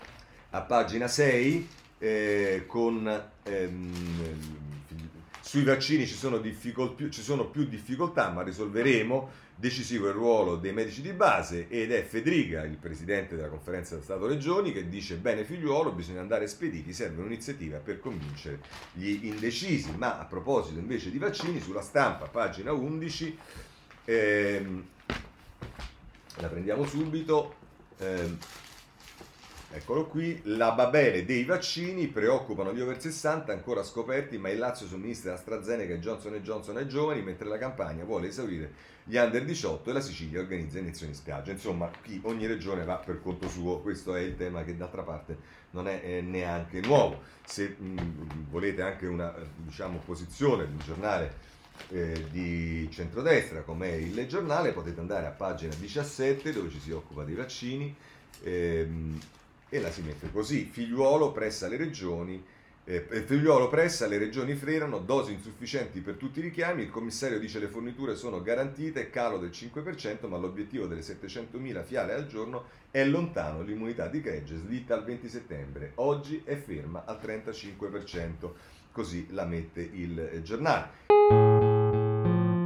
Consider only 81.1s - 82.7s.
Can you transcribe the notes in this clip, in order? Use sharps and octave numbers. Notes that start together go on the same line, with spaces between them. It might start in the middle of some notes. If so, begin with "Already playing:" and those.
Already playing: G#4
A2
A2
A2
F3